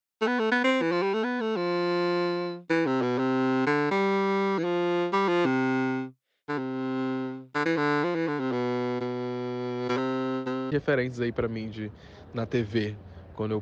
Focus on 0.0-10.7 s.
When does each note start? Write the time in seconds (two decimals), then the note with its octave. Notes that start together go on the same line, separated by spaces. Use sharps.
0.22 A3
0.27 B3
0.39 A3
0.52 B3
0.64 C4
0.82 E3
0.92 F3
1.02 G3
1.14 A3
1.24 B3
1.41 A3
1.57 F3
2.70 E3
2.86 C3
3.02 B2
3.19 C3
3.67 D3
3.91 G3
4.59 E3
4.64 F3
5.13 G3
5.29 F3
5.45 C3
6.49 D3
6.58 C3
7.55 D3
7.66 E3
7.77 D3
8.04 F3
8.15 E3
8.28 D3
8.40 C3
8.52 B2
9.01 B2
9.89 B2
9.97 C3
10.46 C3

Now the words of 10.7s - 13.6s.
referências aí para mim de na TV. Quando eu